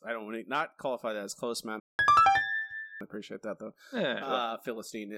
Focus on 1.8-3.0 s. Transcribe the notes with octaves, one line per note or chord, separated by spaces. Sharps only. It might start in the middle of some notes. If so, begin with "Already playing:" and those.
G#6
D6
E6
G5
A6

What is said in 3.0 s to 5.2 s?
I appreciate that though. Eh, well, Uh, philistine.